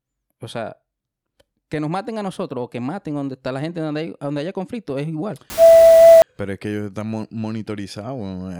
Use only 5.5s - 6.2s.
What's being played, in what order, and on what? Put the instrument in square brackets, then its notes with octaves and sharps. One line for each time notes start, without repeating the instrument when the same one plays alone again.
[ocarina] E5